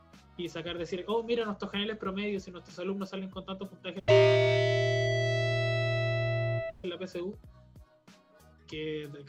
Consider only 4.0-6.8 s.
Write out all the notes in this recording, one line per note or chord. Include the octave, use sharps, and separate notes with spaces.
A#2 G4 D#5 E5 A#5